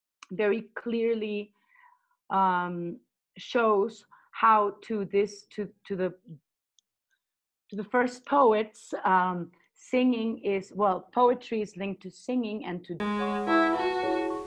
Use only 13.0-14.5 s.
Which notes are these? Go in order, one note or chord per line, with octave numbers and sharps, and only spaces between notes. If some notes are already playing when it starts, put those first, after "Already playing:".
Already playing: G#3
C#5 F#5 C#6
E4 B4 F#5 A5 C#6
F#4 B4 F#5 A5
E4 G#4 C#5 F#5 A5
C#6